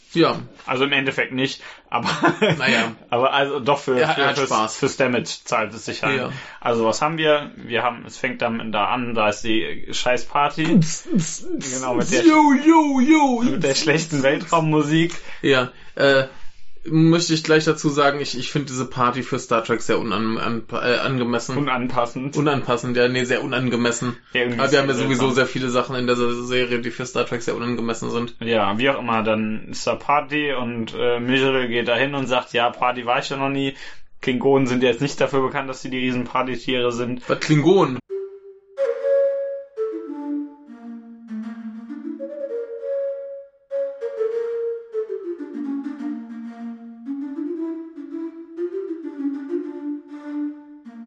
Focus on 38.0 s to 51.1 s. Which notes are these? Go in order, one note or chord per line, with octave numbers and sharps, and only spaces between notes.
G4
C#5
A#4
C#5
A4
E4
D4
A#3
A3
A#3
A3
A#3
D4
E4
C#5
D5
C#5
A#4
C#5
C#5
A#4
A4
A#4
A4
G4
F4
D4
A#3
C#4
D4
A#3
A#3
A#3
C#4
D4
E4
F4
E4
D4
E4
F4
G4
E4
D4
C#4
D4
F4
D4
D4
A#3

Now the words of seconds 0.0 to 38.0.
ja, Also im Endeffekt nicht, aber Naja. aber also doch für, er für fürs, Spaß. fürs Damage zahlt es sich heim. Ja. Also was haben wir? Wir haben, es fängt dann da an, da ist die scheiß Party. genau, mit der, Jo, jo, jo. mit der schlechten Weltraummusik. Ja, äh, möchte ich gleich dazu sagen, ich, ich finde diese Party für Star Trek sehr unan, an, äh, angemessen. Unanpassend. Unanpassend, ja, nee, sehr unangemessen. Ja, irgendwie Aber wir haben ja sowieso sehr viele Sachen in der Serie, die für Star Trek sehr unangemessen sind. Ja, wie auch immer, dann ist da Party und äh, Mijere geht da hin und sagt, ja, Party war ich ja noch nie. Klingonen sind jetzt nicht dafür bekannt, dass sie die riesen Partytiere sind. Was, Klingonen?